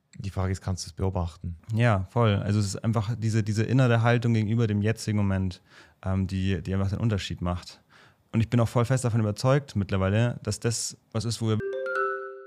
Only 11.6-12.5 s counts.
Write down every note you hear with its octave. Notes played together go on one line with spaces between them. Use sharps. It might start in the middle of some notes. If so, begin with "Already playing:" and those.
Already playing: G4 G6
C5
F6
G4 E6 F#6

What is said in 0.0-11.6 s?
Die Frage ist, kannst du es beobachten? Ja, voll. Also es ist einfach diese, diese innere Haltung gegenüber dem jetzigen Moment, ähm, die, die einfach den Unterschied macht. Und ich bin auch voll fest davon überzeugt mittlerweile, dass das was ist, wo wir